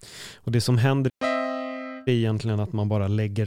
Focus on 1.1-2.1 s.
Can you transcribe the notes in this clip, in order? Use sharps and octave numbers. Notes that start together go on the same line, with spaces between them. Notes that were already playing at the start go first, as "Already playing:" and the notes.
C4 D#5 E5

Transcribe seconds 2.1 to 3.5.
är egentligen att man bara lägger